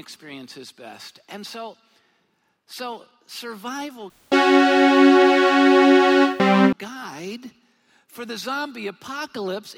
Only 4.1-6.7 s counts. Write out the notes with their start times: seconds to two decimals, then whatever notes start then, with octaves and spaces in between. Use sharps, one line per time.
4.32 C#4 F#4
6.40 G3 C4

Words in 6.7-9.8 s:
guide for the zombie apocalypse,